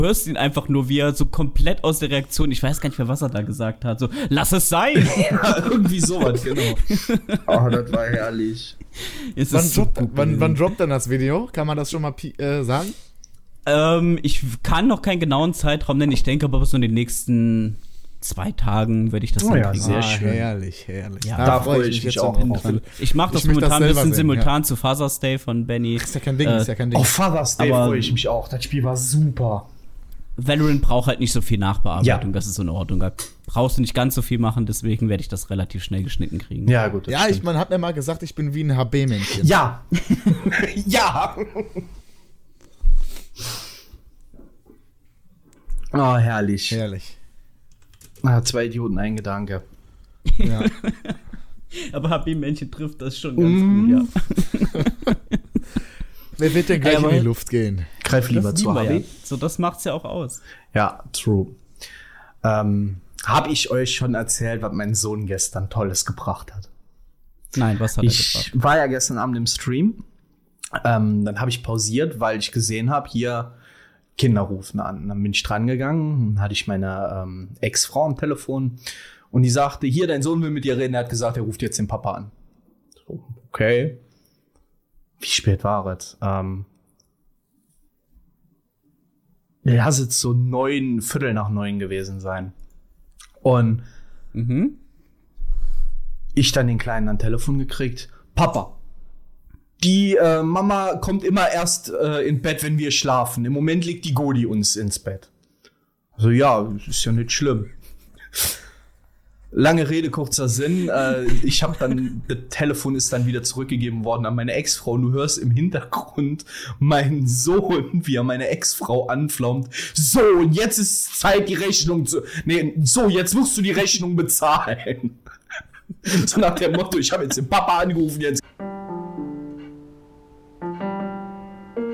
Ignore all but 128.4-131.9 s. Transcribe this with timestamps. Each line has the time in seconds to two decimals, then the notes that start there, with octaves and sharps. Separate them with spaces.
128.60 G3
128.88 F3
129.18 D3
130.62 F3
130.80 G3
131.00 G3
131.77 A#3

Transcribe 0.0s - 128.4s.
hörst ihn einfach nur, wie er so komplett aus der Reaktion, ich weiß gar nicht mehr, was er da gesagt hat, so, lass es sein. Ja, irgendwie sowas, genau. Oh, das war herrlich. Es Wann, ist so droppt, wann, wann droppt denn das Video? Kann man das schon mal äh, sagen? Ähm, ich kann noch keinen genauen Zeitraum nennen. Ich denke aber so in den nächsten zwei Tagen werde ich das Oh dann ja, kriegen. sehr ah, schön. herrlich, herrlich. Ja, da freue ich mich jetzt auch drauf. Ich mache das Ich momentan ein bisschen sehen, simultan zu Father's Day von Benny. Ist ja kein Ding, Äh, ist ja kein Ding. Oh, Father's Day freue ich mich auch. Das Spiel war super. Valorant braucht halt nicht so viel Nachbearbeitung, das ist in Ordnung. Da brauchst du nicht ganz so viel machen, deswegen werde ich das relativ schnell geschnitten kriegen. Ja, gut. ja, ich, man hat mir mal gesagt, ich bin wie ein HB-Männchen. Ja. ja. Oh, herrlich. Herrlich. Ah, zwei Idioten, ein Gedanke. Ja. Aber HB-Männchen trifft das schon ganz Mhm. gut, ja. Wer wird denn gleich Aber- in die Luft gehen? Greif lieber zu, HB. ja. So, das macht's ja auch aus. Ja, true. Ähm, Habe ich euch schon erzählt, was mein Sohn gestern Tolles gebracht hat? Nein, was hat er Ich gebracht? war ja gestern Abend im Stream. Ähm, dann habe ich pausiert, weil ich gesehen habe, hier Kinder rufen an. Dann bin ich dran gegangen, dann hatte ich meine ähm, Ex-Frau am Telefon und die sagte, hier, dein Sohn will mit dir reden. Er hat gesagt, er ruft jetzt den Papa an. So, okay. Wie spät war es? Ähm, lass es so neun, Viertel nach neun gewesen sein. Und Mhm. ich dann den Kleinen an Telefon gekriegt. Papa, die äh, Mama kommt immer erst äh, in Bett, wenn wir schlafen. Im Moment legt die Godi uns ins Bett. Also ja, ist ja nicht schlimm. Lange Rede, kurzer Sinn. Äh, ich habe dann, das Telefon ist dann wieder zurückgegeben worden an meine Ex-Frau. Du hörst im Hintergrund meinen Sohn, wie er meine Ex-Frau anflaumt. So, und jetzt ist Zeit, die Rechnung zu. Nee, so, jetzt musst du die Rechnung bezahlen. So nach dem Motto, ich habe jetzt den Papa angerufen, jetzt